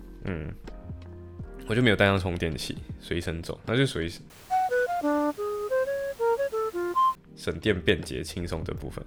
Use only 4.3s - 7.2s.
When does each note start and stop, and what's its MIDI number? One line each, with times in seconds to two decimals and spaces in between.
4.51 4.69 78
4.70 4.85 71
4.88 5.00 77
5.02 5.30 62
5.37 5.67 68
5.70 5.86 72
5.86 6.11 73
6.19 6.36 70
6.38 6.47 73
6.52 6.68 69
6.73 6.92 65
6.95 7.08 84